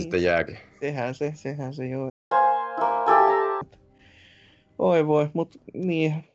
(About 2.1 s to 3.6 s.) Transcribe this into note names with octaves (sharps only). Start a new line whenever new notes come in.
A#3 C5 F5 G#5
A#3 E4
E4 G4 A4 G#5
A5 A#5